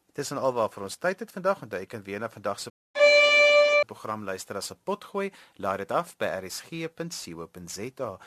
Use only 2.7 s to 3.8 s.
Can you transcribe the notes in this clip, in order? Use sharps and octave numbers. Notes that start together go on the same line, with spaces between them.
D5